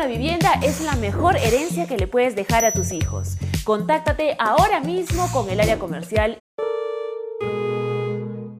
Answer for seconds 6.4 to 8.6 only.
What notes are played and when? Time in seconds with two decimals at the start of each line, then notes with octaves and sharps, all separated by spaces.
6.59 A4 A#4 D5
7.41 B2 G#3 G#4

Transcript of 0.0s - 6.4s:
una vivienda es la mejor herencia que le puedes dejar a tus hijos. Contáctate ahora mismo con el área comercial